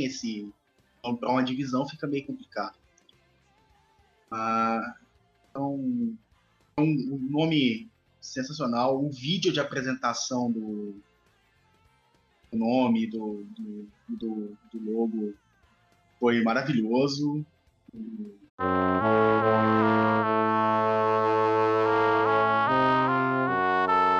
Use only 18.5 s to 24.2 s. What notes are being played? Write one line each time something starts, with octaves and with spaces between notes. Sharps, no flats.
F#2 C4
A2 C#4
A2 C4
A#3
A2 A3
A#3
C#4
C3 D#4
F4
F#2 F#4
A4